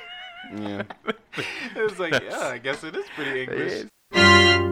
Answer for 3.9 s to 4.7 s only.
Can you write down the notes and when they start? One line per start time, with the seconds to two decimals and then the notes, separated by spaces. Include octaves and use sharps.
4.13 F#2 G3 F4 C6 F6 B6